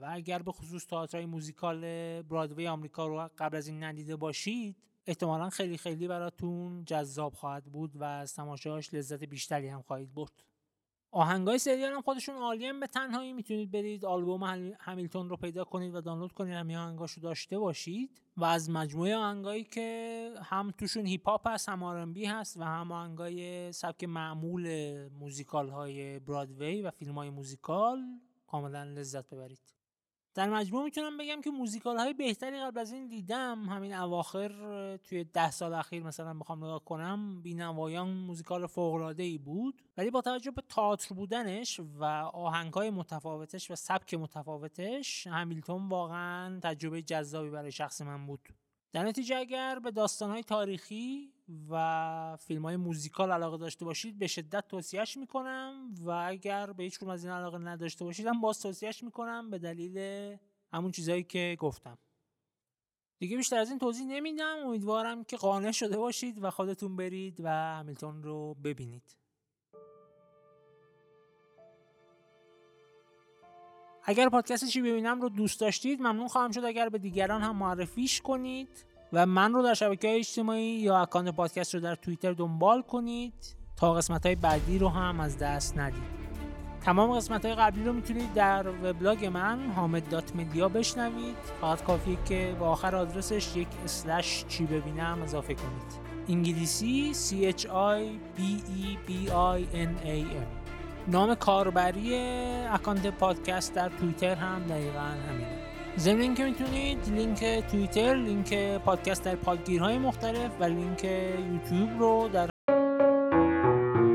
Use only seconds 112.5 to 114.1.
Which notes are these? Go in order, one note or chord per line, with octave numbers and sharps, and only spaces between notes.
C#4
C#4
E2
B2
A#2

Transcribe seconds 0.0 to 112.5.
و اگر به خصوص تئاترهای موزیکال برادوی آمریکا رو قبل از این ندیده باشید احتمالا خیلی خیلی براتون جذاب خواهد بود و از تماشاش لذت بیشتری هم خواهید برد. آهنگای سریال هم خودشون عالی به تنهایی می‌تونید برید آلبوم همیلتون رو پیدا کنید و دانلود کنید همین آهنگاشو داشته باشید و از مجموعه آهنگایی که هم توشون هیپ هاپ هست هم R&B هست و هم آهنگای سبک معمول موزیکال های برادوی و فیلم های موزیکال کاملا لذت ببرید. در مجموع می‌تونم بگم که موزیکال های بهتری قبل از این دیدم. همین اواخر توی ده سال اخیر مثلا بخوام نگاه کنم بینوایان موزیکال فوق ای بود. ولی با توجه به تئاتر بودنش و آهنگ های متفاوتش و سبک متفاوتش همیلتون واقعا تجربه جذابی برای شخص من بود. در نتیجه اگر به داستان های تاریخی و فیلم های موزیکال علاقه داشته باشید به شدت توصیهش می‌کنم و اگر به هیچ از این علاقه نداشته باشید هم باز توصیهش می‌کنم به دلیل همون چیزهایی که گفتم. دیگه بیشتر از این توضیح نمیدم. امیدوارم که قانع شده باشید و خودتون برید و همیلتون رو ببینید. اگر پادکست چی ببینم رو دوست داشتید ممنون خواهم شد. اگر به دیگران هم معرفیش کنید و من رو در شبکه های اجتماعی یا اکانت پادکست رو در توییتر دنبال کنید تا قسمت های بعدی رو هم از دست ندید. تمام قسمت های قبلی رو می‌تونید در وبلاگ من حامد بشنوید. فقط کافیه که با آخر آدرسش یک اسلش چی ببینم اضافه کنید. انگلیسی C H I B E B I N A M. نام کاربری اکانت پادکست در توییتر هم دقیقا همینه. ضمن اینکه می‌تونید لینک توییتر لینک پادکست در پادگیرهای مختلف و لینک یوتیوب رو در